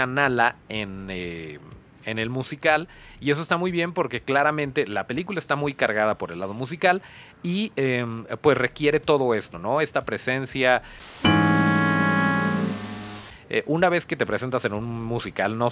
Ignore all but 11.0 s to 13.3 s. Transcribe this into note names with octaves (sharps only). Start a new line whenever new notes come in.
G#2 E3 G3 A3 C4 C#4 D7 F#7